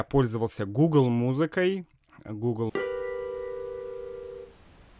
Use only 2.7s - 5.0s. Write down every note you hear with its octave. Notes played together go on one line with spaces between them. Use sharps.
G4 A#4 B4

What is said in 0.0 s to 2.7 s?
пользовался Google музыкой, Google